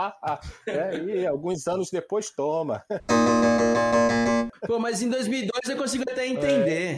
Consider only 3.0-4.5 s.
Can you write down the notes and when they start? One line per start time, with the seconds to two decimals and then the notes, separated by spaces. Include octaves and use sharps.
3.09 A#2 D#4
3.27 A#2
3.42 A#2
3.58 A#2
3.75 A#2
3.93 A#2
4.09 A#2
4.26 A#2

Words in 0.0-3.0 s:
é, e alguns anos depois toma.